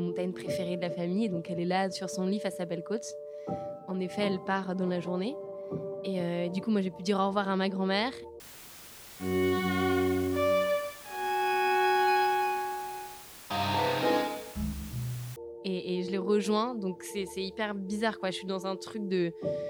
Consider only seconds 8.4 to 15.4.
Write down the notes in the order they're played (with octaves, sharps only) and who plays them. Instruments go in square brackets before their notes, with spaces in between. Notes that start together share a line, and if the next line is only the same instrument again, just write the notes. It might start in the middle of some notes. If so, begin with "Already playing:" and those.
[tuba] F#2 [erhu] F#4
[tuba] F#2
[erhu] D5
[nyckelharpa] F#4 G#5
[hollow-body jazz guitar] G2 [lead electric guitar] C3 D#4 [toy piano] F5
[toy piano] G#4 [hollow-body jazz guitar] B4 F#5 A5
[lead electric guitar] G#3 D#5 [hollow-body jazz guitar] C4 A4 [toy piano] D4 E4 B4
[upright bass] C#2 D#3
B2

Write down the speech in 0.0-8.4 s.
montagnes préférées de la famille. Donc elle est là sur son lit face à Belle Côte. En effet, elle part dans la journée. Et du coup, moi, j'ai pu dire au revoir à ma grand-mère